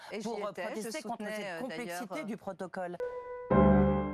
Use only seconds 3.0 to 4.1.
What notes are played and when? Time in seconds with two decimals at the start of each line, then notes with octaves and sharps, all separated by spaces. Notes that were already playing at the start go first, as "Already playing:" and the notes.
Already playing: B4
3.50 D2 D3 G3 C5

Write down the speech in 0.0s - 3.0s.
pour protester contre cette euh, complexité du protocole.